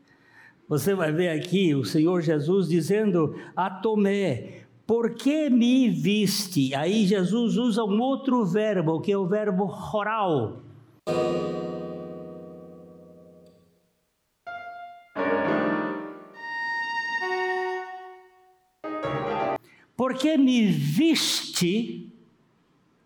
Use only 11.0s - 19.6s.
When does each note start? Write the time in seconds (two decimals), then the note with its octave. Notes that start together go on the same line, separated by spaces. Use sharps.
11.07 F2 G#2 D#3 B3
14.47 F5
15.15 F#2 G#3 C#4 D4 A#4 C#5
15.44 D#3 F3 G3 A3 D4
16.40 A#5
17.22 F#4
18.84 D#4 G#4
19.03 D2 A#4 C#5
19.15 G#3 A#3 G4
19.27 G#4 A#4 F5 G5 A5
19.39 C3 D4 E4 G4 D#6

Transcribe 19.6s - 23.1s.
Por que me viste?